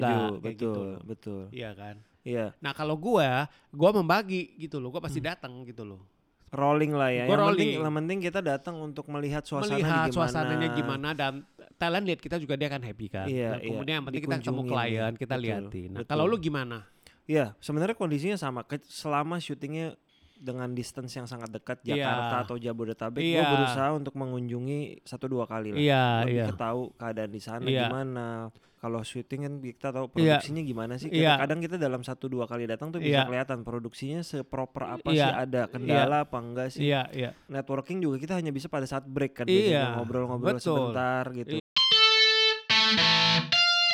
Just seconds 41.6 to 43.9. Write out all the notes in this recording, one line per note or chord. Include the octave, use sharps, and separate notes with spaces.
C6
A4
A3
E3 A3
F5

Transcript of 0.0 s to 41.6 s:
enggak kayak Betul, gitu betul. iya kan Iya. nah kalau gua gua membagi gitu loh gua pasti datang gitu loh Rolling lah ya. Gua yang penting rolling. yang penting kita datang untuk melihat suasana melihat gimana. suasananya gimana dan talent lihat kita juga dia akan happy kan. Iya, Nah, iya. kemudian yang penting kita ketemu klien, ya. kita Betul, liatin. Nah, betul. kalau lu gimana? Iya, sebenarnya kondisinya sama. Selama syutingnya dengan distance yang sangat dekat Iya. Jakarta atau Jabodetabek, Iya. gue berusaha untuk mengunjungi satu dua kali lah. Iya, Lebih iya. ketahu keadaan di sana Iya. gimana. Kalau syuting kan kita tahu Iya. produksinya gimana sih. Iya. Kita, kadang kita dalam satu dua kali datang tuh bisa Iya. kelihatan produksinya seproper apa Iya. sih ada kendala apa enggak sih. Iya, iya. Networking juga kita hanya bisa pada saat break kan Iya, biasanya ngobrol-ngobrol sebentar gitu.